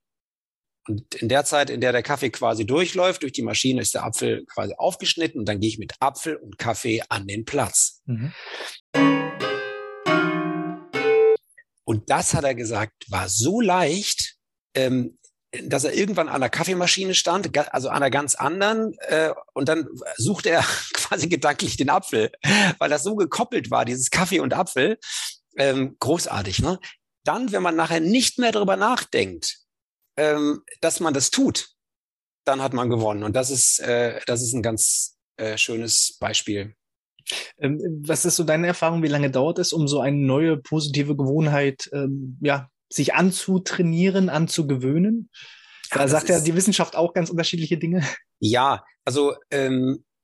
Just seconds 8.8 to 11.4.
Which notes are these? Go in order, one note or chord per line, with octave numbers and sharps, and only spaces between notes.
D#3 G3 C#4 B4 C#5
G4 G#4 C5
E3 F3 D#4 F4 F#4
C4 A4 B4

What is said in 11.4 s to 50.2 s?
Und das hat er gesagt, war so leicht, ähm, dass er irgendwann an der Kaffeemaschine stand, also an einer ganz anderen, äh, und dann suchte er quasi gedanklich den Apfel, weil das so gekoppelt war, dieses Kaffee und Apfel. Ähm, großartig, ne? Dann, wenn man nachher nicht mehr darüber nachdenkt, ähm, dass man das tut, dann hat man gewonnen. Und das ist, äh, das ist ein ganz äh, schönes Beispiel. Ähm, was ist so deine Erfahrung? Wie lange dauert es, um so eine neue positive Gewohnheit ähm, ja, sich anzutrainieren, anzugewöhnen? Da ja, sagt ja die Wissenschaft auch ganz unterschiedliche Dinge. Ja, also ähm,